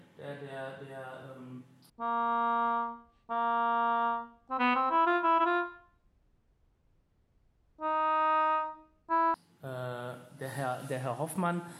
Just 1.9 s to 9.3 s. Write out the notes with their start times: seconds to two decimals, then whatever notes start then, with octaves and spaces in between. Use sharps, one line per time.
2.00 A#3
3.30 A#3
4.51 C4
4.59 B3
4.75 C4
4.91 E4
5.07 F4
5.23 E4
5.40 E4
5.45 F4
7.81 D#4
9.10 E4